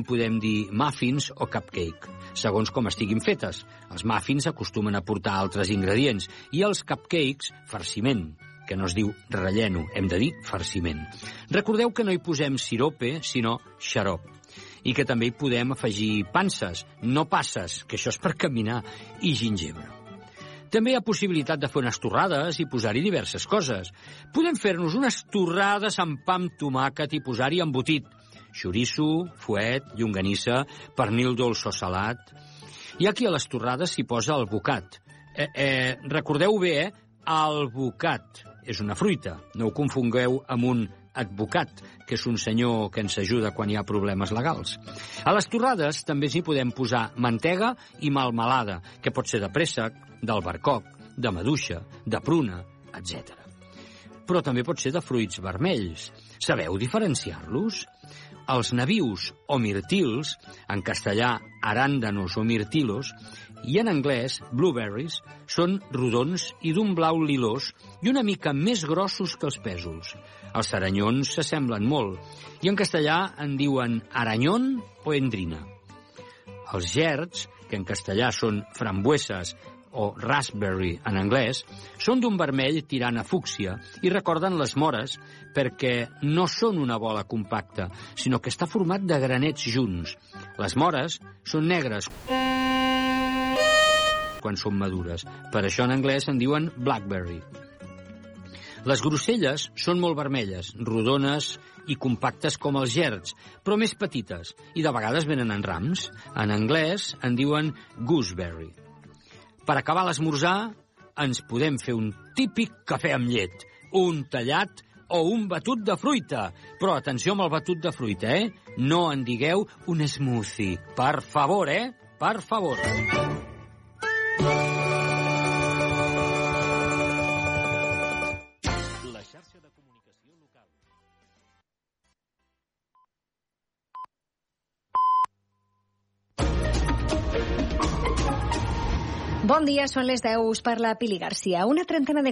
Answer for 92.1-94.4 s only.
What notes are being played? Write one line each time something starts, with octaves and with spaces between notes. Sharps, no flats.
C4
D#5